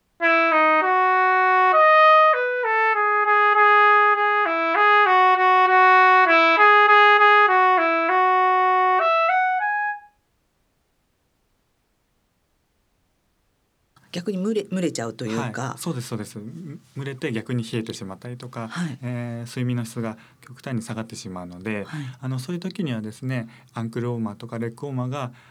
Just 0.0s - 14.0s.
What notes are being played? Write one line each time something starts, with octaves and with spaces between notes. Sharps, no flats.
E4
D#4
F#4
D#5
B4
A4
G#4
G#4
G#4
G#4
E4
G#4
F#4
F#4
F#4
E4
G#4
G#4
G#4
F#4
E4
F#4
E5
F#5
G#5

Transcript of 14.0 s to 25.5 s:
逆に蒸れ蒸れちゃうというか、はい、そうですそうです。蒸れて逆に冷えてしまったりとか、はい、えー、睡眠の質が極端に下がってしまうので、はい、あのそういう時にはですねアンクルウォーマーとかレッグウォーマーが